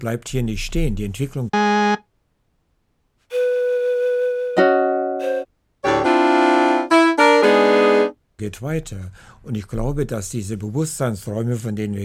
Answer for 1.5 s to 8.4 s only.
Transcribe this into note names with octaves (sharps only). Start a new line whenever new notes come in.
G#3
B4
C#4 F#4 D#5
C5
D2 A2 D4 G4 C#5 D5
C4 D4 E4 F4
E4
D4 A#4
G#3 B3 D4 D#4 G#4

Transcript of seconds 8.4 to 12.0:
geht weiter. Und ich glaube, dass diese Bewusstseinsräume, von denen wir